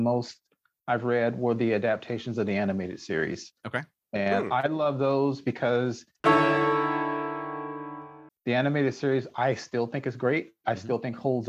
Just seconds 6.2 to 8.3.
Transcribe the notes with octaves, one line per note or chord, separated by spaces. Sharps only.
D3 D#3 E4 A4 C#5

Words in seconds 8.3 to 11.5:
the animated series I still think is great. I Mhm. still think holds